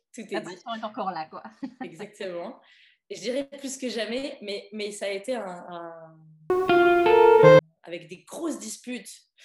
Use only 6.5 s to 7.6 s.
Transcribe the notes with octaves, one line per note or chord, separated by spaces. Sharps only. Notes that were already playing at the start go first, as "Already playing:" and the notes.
Already playing: F#4
F4
A4 A#4
A#4
D#3 C5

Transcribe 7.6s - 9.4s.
avec des grosses disputes,